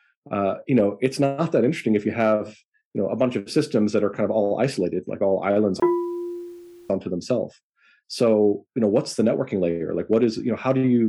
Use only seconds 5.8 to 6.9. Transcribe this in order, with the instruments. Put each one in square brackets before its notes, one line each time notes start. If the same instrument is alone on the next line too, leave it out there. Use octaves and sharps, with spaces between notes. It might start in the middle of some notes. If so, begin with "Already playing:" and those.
[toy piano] F4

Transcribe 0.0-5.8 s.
Uh, you know it's not that interesting if you have you know a bunch of systems that are kind of all isolated like all islands